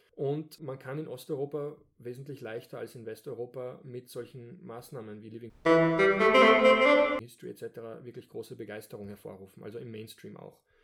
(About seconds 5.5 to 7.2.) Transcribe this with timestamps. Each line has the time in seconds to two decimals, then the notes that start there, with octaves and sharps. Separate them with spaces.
5.66 E3
5.99 G3
6.20 A3
6.34 C4
6.42 A3
6.64 C4
6.81 C4
6.86 D4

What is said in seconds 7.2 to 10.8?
History etc. wirklich große Begeisterung hervorrufen, also im Mainstream auch.